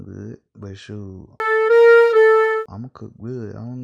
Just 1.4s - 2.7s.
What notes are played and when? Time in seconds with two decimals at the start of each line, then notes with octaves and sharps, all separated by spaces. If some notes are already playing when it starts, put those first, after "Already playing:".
Already playing: A4
1.69 A#4
2.14 A4